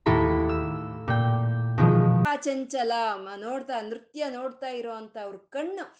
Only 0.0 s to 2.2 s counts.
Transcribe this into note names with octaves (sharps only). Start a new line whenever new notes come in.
D#2 A2 E4 A4 A#5 B5
E6
A#2 G5
B2 D#3 F3 G#3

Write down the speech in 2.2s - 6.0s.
ಚಂಚಲ ನೋಡ್ತಾ, ನೃತ್ಯ ನೋಡ್ತಾ ಇರೋವಂಥ ಅವ್ರ ಕಣ್ಣು